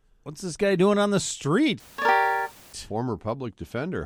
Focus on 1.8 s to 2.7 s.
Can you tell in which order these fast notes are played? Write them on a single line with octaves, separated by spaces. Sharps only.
C#5 D5 A#4 G4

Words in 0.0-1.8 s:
What's this guy doing on the street?